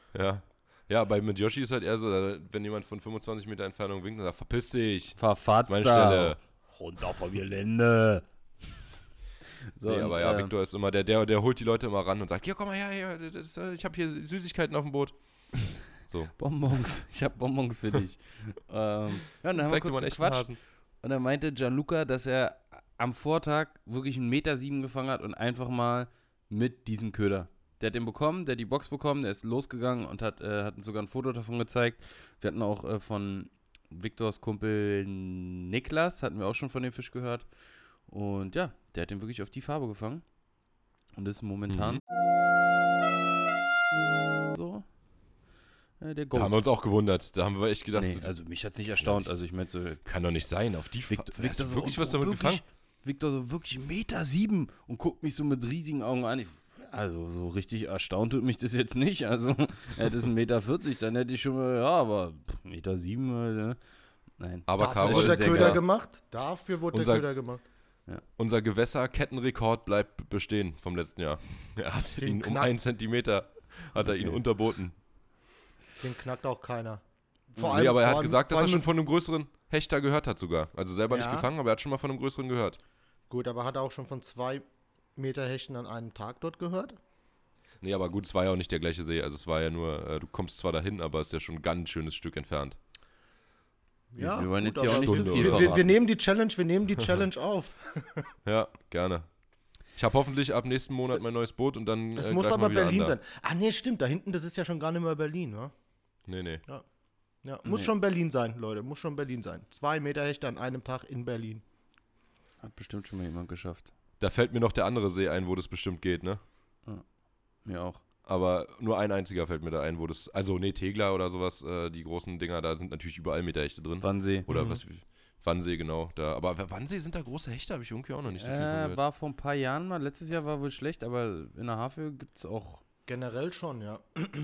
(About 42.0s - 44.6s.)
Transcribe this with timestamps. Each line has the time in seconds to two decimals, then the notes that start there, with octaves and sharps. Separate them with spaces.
42.10 F3 A#3 C#4 F5
43.01 E5
43.46 F5
43.91 D#3 G#3 C#4